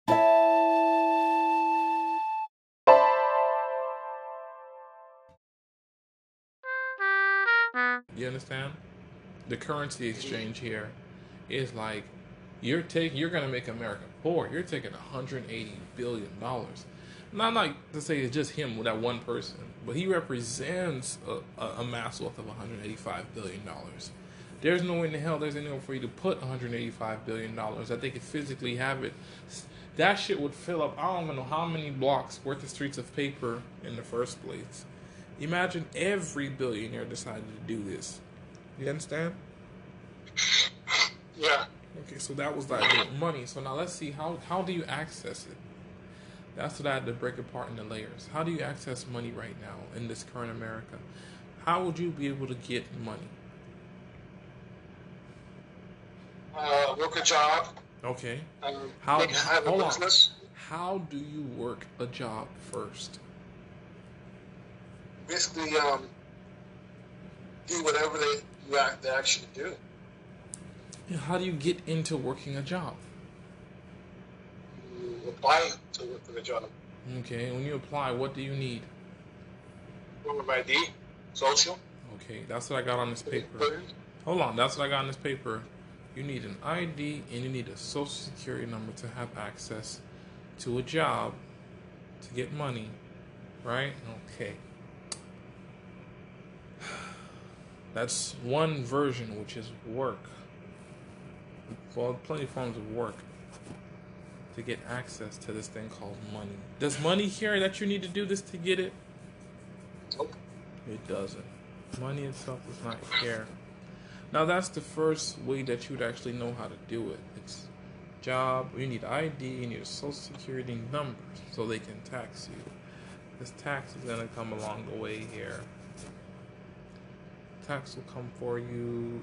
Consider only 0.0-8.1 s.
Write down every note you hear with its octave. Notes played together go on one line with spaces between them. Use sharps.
E4 C#5 E5 A5
C5 D5 E5 A5 B5
C5
G4
A#4
B3